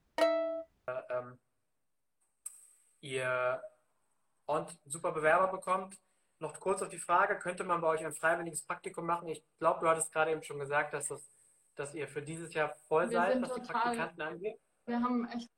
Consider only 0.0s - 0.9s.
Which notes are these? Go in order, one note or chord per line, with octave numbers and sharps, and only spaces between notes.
D#4 E5